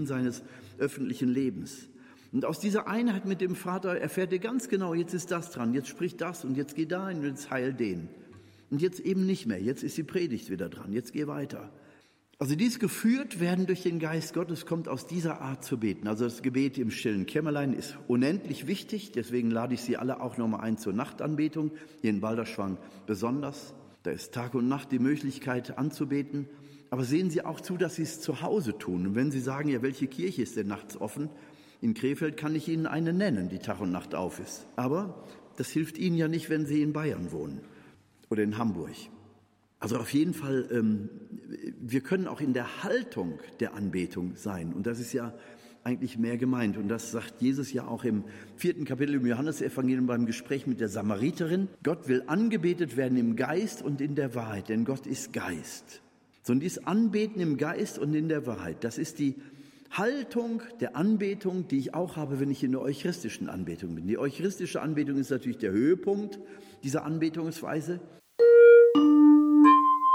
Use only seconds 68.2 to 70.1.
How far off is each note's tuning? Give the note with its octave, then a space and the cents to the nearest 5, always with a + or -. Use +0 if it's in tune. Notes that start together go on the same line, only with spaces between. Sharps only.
A#4 +20
D4 +25
C6 -5